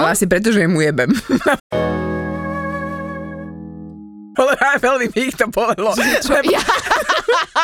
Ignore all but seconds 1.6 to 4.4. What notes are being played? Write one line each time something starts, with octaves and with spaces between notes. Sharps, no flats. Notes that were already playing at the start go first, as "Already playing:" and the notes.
E2 B2 G#3 D#4 C#5